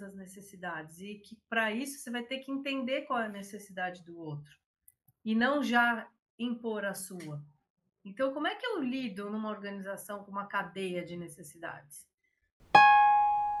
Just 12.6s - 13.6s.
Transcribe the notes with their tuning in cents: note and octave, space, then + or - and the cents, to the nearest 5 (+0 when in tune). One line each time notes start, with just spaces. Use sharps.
G#5 +0 C#6 -35